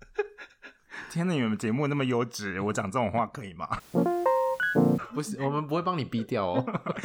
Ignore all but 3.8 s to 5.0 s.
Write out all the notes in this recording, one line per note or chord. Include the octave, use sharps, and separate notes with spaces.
C2 F3 A#3 C#4
F4
C5 A#5
F#6 G#6
A#2 D3 F3 A#3 C4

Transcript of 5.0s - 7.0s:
不是，我们不会帮你逼掉哦，